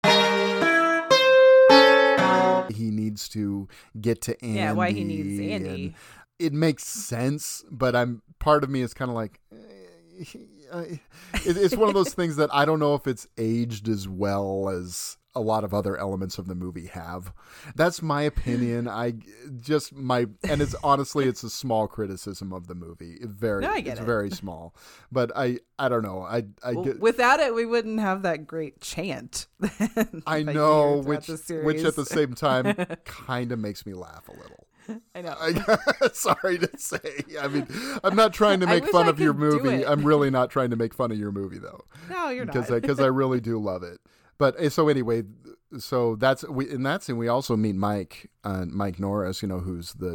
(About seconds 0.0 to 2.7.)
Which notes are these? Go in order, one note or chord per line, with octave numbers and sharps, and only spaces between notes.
G3 A#4
E4
C5
C#4 A4
B2 F#3